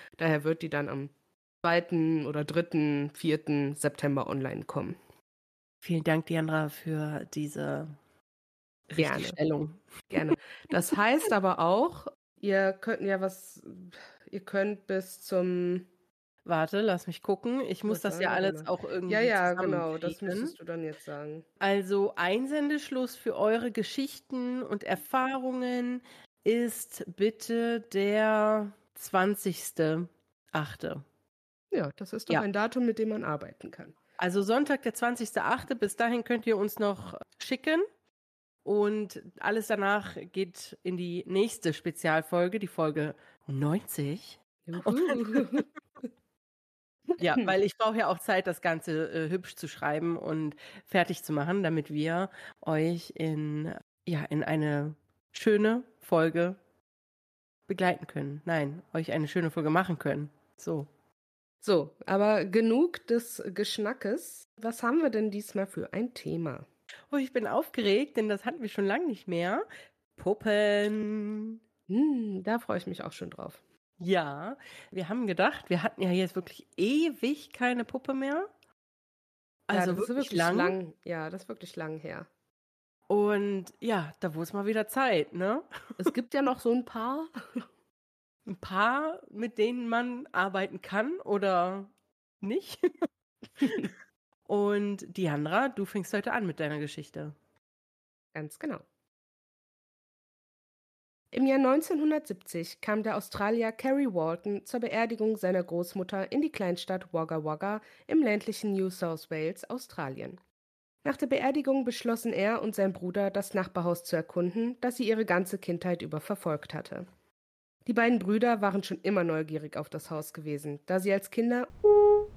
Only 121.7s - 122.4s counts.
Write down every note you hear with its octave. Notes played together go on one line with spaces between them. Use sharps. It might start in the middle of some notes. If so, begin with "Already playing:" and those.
G#4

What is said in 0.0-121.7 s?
Daher wird die dann am 2. oder 3., 4. September online kommen. Vielen Dank, Diandra, für diese Gerne. Gerne. Das heißt aber auch, Ihr könnt ja was, ihr könnt bis zum. Warte, lass mich gucken. Ich muss das ja alles auch irgendwie. Ja, ja, genau. Das müsstest du dann jetzt sagen. Also Einsendeschluss für eure Geschichten und Erfahrungen ist bitte der 20.8. Ja, das ist doch ja. ein Datum, mit dem man arbeiten kann. Also Sonntag, der 20.8. Bis dahin könnt ihr uns noch schicken. Und alles danach geht in die nächste Spezialfolge, die Folge 90. ja, weil ich brauche ja auch Zeit, das Ganze äh, hübsch zu schreiben und fertig zu machen, damit wir euch in, ja, in eine schöne Folge begleiten können. Nein, euch eine schöne Folge machen können. So. So, aber genug des Geschnackes. Was haben wir denn diesmal für ein Thema? Oh, ich bin aufgeregt, denn das hatten wir schon lange nicht mehr. Puppen. Hm, da freue ich mich auch schon drauf. Ja, wir haben gedacht, wir hatten ja jetzt wirklich ewig keine Puppe mehr. Also ja, wirklich, wirklich lang. lang. Ja, das ist wirklich lang her. Und ja, da wurde es mal wieder Zeit, ne? Es gibt ja noch so ein paar. Ein paar, mit denen man arbeiten kann oder nicht. Und Diandra, du fängst heute an mit deiner Geschichte. Ganz genau. Im Jahr 1970 kam der Australier Kerry Walton zur Beerdigung seiner Großmutter in die Kleinstadt Wagga Wagga im ländlichen New South Wales, Australien. Nach der Beerdigung beschlossen er und sein Bruder, das Nachbarhaus zu erkunden, das sie ihre ganze Kindheit über verfolgt hatte. Die beiden Brüder waren schon immer neugierig auf das Haus gewesen, da sie als Kinder